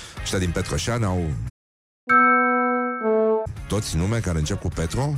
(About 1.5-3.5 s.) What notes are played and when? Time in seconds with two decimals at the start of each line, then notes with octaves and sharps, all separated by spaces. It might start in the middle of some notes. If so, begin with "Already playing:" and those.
2.09 B3 E6 G6 C#7
3.02 A3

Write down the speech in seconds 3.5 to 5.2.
toți nume care încep cu Petro?